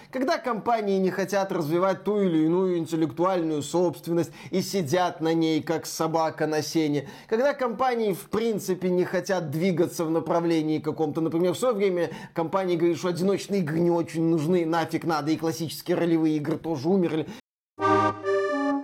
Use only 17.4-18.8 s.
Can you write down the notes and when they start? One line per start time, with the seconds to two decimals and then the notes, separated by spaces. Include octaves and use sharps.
17.80 G#2 D#4 G4
18.24 G4 D5
18.51 C#4